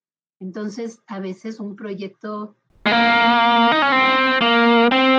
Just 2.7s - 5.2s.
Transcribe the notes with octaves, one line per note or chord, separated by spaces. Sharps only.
G#3
A#3
D#4
C#4
C4
A#3
C4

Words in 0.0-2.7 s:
Entonces, a veces un proyecto